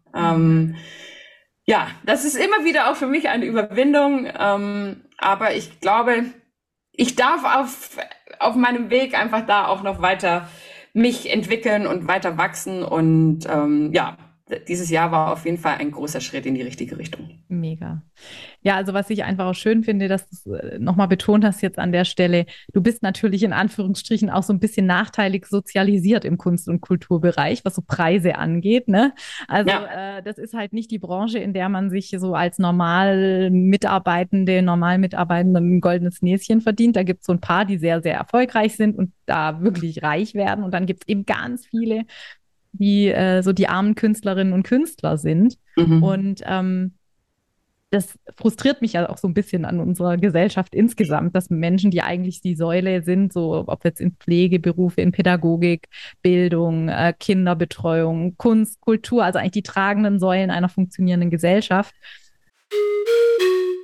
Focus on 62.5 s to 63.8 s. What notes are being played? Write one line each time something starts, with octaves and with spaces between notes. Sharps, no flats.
G#4
A#4
F#4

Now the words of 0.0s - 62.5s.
Ähm, ja, das ist immer wieder auch für mich eine Überwindung, ähm, aber ich glaube, ich darf auf, auf meinem Weg einfach da auch noch weiter mich entwickeln und weiter wachsen und ähm, ja, dieses Jahr war auf jeden Fall ein großer Schritt in die richtige Richtung. Mega. Ja, also was ich einfach auch schön finde, dass du es äh, nochmal betont hast jetzt an der Stelle, du bist natürlich in Anführungsstrichen auch so ein bisschen nachteilig sozialisiert im Kunst- und Kulturbereich, was so Preise angeht. Ne? Also ja. äh, das ist halt nicht die Branche, in der man sich so als normal Mitarbeitende, normal Mitarbeitende ein goldenes Näschen verdient. Da gibt es so ein paar, die sehr, sehr erfolgreich sind und da wirklich reich werden. Und dann gibt es eben ganz viele, die äh, so die armen Künstlerinnen und Künstler sind. Mhm. Und ähm, das frustriert mich ja auch so ein bisschen an unserer Gesellschaft insgesamt, dass Menschen, die eigentlich die Säule sind, so ob jetzt in Pflegeberufe, in Pädagogik, Bildung, äh, Kinderbetreuung, Kunst, Kultur, also eigentlich die tragenden Säulen einer funktionierenden Gesellschaft,